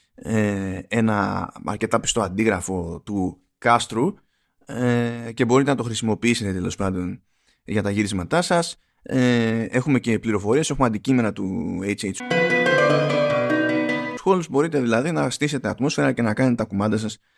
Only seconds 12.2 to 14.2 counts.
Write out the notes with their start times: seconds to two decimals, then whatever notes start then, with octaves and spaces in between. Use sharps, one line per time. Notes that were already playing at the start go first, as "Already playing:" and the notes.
Already playing: B3
12.30 F3 B4
12.50 B3 B4
12.66 D3 C5
12.78 D5
12.89 D3 D#5
13.09 B3 D5
13.30 B2
13.50 D#4
13.69 B3
13.89 B3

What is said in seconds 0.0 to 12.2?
ε, ένα αρκετά πιστό αντίγραφο του κάστρου ε, και μπορείτε να το χρησιμοποιήσετε τέλος πάντων για τα γύρισματά σας ε, έχουμε και πληροφορίες, έχουμε αντικείμενα του H.H.